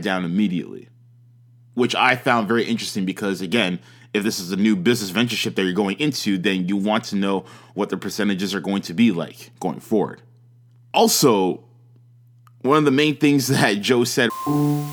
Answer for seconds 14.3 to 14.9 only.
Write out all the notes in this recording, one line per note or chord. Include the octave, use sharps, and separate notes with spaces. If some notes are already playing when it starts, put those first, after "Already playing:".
Already playing: C6
D3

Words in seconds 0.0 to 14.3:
down immediately, which I found very interesting because again, if this is a new business ventureship that you're going into, then you want to know what the percentages are going to be like going forward. Also, one of the main things that Joe said